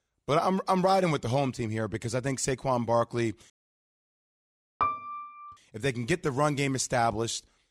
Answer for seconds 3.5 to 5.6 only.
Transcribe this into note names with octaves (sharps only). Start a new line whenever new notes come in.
D6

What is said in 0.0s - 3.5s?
but I'm I'm riding with the home team here because I think Saquon Barkley,